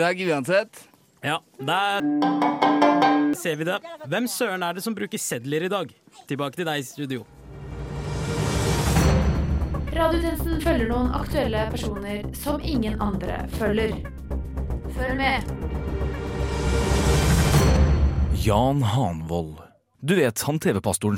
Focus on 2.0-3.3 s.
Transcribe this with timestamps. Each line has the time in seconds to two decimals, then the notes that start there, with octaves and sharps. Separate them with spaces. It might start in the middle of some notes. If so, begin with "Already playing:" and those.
Already playing: D3
2.22 F2 C4
2.42 B3 D4
2.62 D3 C4 D#4
2.82 D4 F4
3.02 D3 C4 D#4